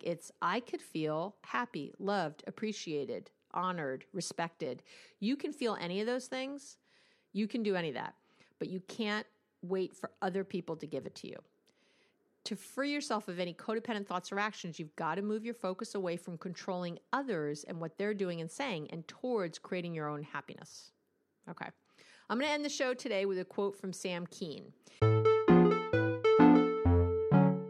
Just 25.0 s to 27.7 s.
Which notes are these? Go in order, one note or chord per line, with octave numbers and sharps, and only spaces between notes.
A2 A4
A4
F3 B3 D4 F4 G#4
G#4
A4
A2 B4
A4
F3 B3 D4 F4
A4
F2
D3 F#3 C#4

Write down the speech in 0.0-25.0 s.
It's I could feel happy, loved, appreciated, honored, respected. You can feel any of those things. You can do any of that, but you can't wait for other people to give it to you. To free yourself of any codependent thoughts or actions, you've got to move your focus away from controlling others and what they're doing and saying and towards creating your own happiness. Okay. I'm going to end the show today with a quote from Sam Keen.